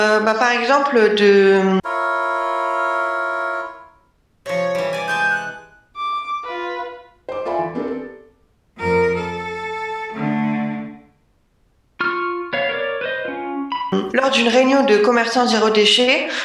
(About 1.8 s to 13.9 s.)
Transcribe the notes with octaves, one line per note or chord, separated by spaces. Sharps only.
E4 F4 A#4 C#5
C3 F3 C#5
E3 G3
D5 G#5
G#3 G#5 A5 G6
F#6
D6
F4 B4
C5 D6
F4 A4 D5 E5 G#5 B5
E2
B3 C4 D4 G4 A4 A#4
A4
F2 A#4
A4
D3 A3
F4 C#6 F6
B3 C#5 F5
A#4 C#5 D5
B4 C5 D#5
C#4 F4
B5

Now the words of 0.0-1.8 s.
bah, par exemple, de,